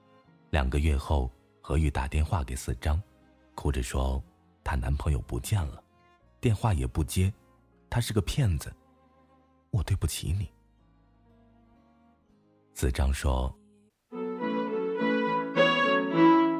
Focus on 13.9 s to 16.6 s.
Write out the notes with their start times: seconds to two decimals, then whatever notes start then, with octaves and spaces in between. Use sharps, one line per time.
14.12 F#3 B3 A4
14.41 E3 A3 C#4 B4
14.69 F#3 A3 C#4 A4
14.98 E3 A3 C#4 B4
15.27 E3 C#4
15.55 E3 B3 C#5
15.84 F#3 A3 C#4
16.13 E3 C#4 E4